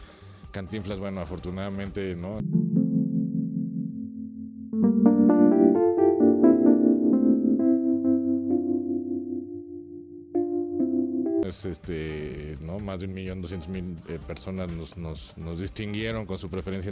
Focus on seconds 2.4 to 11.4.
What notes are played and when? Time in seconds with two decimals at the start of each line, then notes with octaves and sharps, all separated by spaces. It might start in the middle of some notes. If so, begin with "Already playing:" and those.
Already playing: D3 E3 F3 G3
2.53 F3 A3
2.76 A3 C4
4.73 A3
4.83 G3 A#3
5.06 A#3 D4
5.29 D4 F4
5.51 E4 G4
5.75 F4 A4
5.97 E4 G4
6.20 A#3 D4
6.43 C4 E4
6.66 A#3 D4
7.13 A3 C4
7.59 C4 E4
8.05 C4 E4
8.50 D4 F4
10.35 D4 F4
10.80 C4 E4
11.26 E4 G4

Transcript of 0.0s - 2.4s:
Cantinflas, bueno, afortunadamente, ¿no?